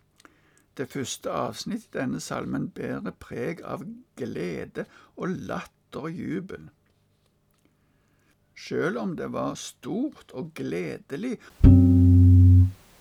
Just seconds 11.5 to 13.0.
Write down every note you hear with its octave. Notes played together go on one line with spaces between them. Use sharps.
F#2 C4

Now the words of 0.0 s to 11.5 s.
Det første avsnittet i denne salmen bærer preg av glede og latter og jubel. Selv om det var stort og gledelig